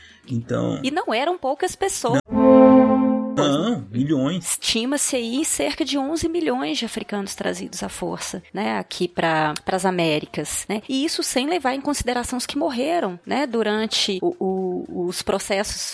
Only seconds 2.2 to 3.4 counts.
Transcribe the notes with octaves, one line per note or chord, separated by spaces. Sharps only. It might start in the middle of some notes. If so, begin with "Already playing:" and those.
A3 C4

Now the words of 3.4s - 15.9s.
Não, milhões. Estima-se aí cerca de 11 milhões de africanos trazidos à força, né, aqui para as Américas, né? E isso sem levar em consideração os que morreram, né, durante o, o, os processos